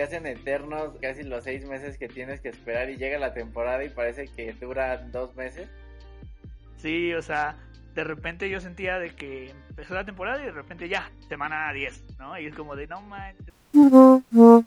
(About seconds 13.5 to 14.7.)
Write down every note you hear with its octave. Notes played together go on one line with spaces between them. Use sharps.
D4
C#4
C4
A#3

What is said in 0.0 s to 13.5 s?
hacen eternos casi los seis meses que tienes que esperar y llega la temporada y parece que dura dos meses? Sí, o sea, de repente yo sentía de que empezó la temporada y de repente ya, semana 10, ¿no? Y es como de, no manches,